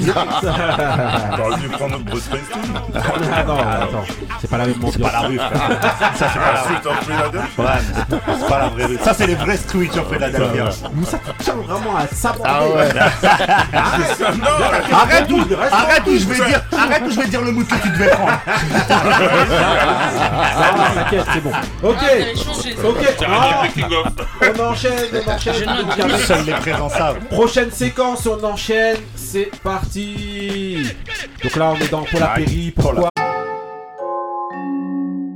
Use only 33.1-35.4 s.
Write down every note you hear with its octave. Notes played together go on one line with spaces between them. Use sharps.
A4 C5 F#5 D#6
F4 C5 C#5 G#5 C6
F#3 C#4